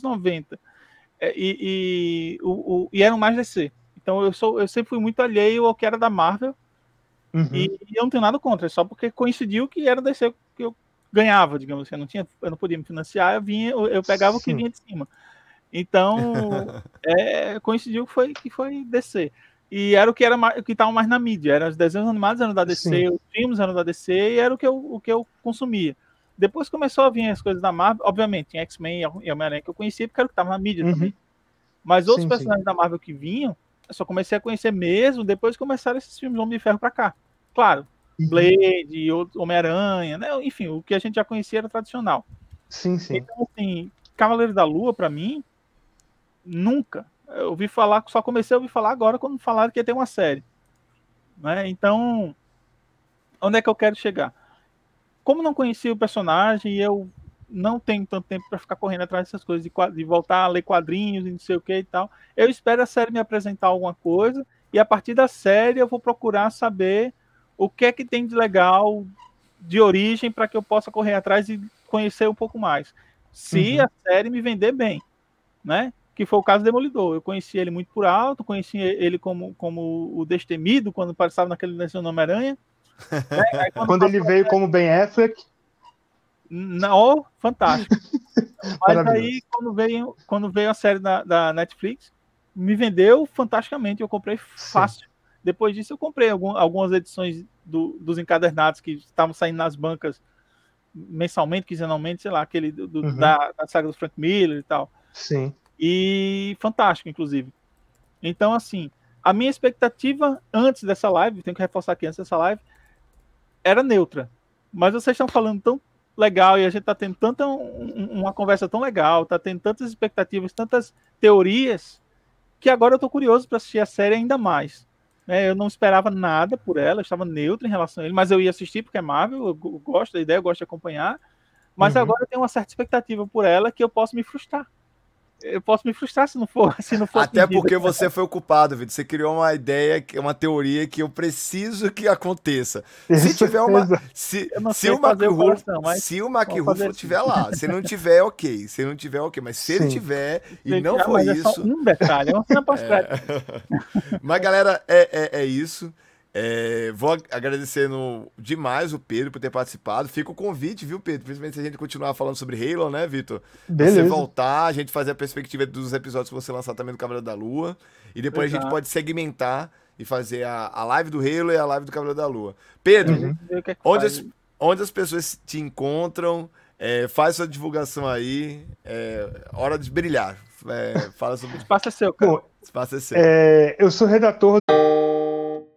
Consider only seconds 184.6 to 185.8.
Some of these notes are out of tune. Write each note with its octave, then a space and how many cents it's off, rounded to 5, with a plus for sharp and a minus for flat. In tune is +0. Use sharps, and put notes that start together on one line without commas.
D#3 -25 G4 +0 D#6 +0